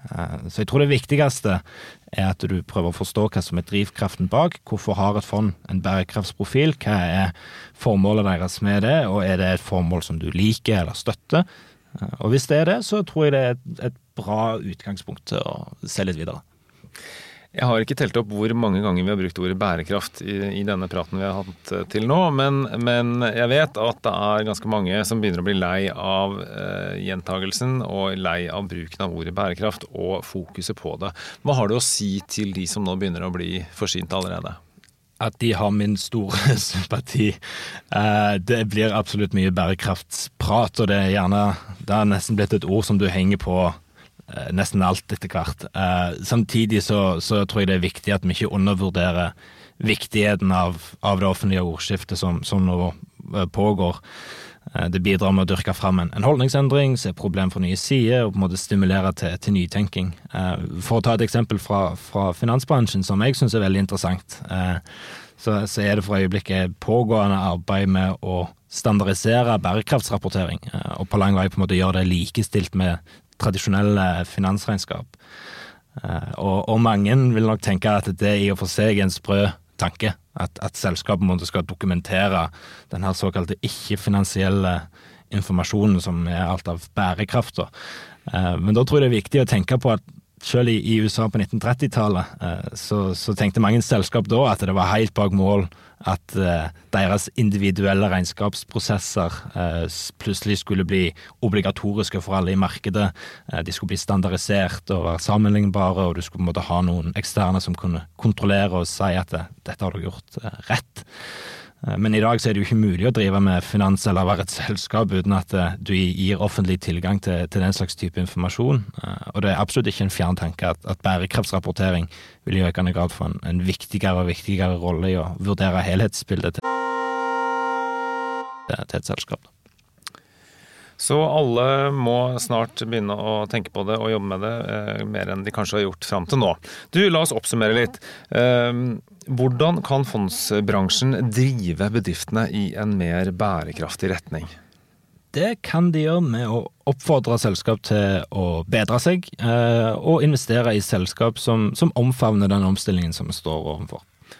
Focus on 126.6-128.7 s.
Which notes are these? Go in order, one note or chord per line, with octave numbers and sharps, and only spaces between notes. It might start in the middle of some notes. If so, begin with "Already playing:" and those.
C4 A#4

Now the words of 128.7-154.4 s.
til, til et selskap. Så alle må snart begynne å tenke på det og jobbe med det, eh, mer enn de kanskje har gjort fram til nå. Du, la oss oppsummere litt. Eh, hvordan kan fondsbransjen drive bedriftene i en mer bærekraftig retning? Det kan de gjøre med å oppfordre selskap til å bedre seg, eh, og investere i selskap som, som omfavner den omstillingen som vi står overfor.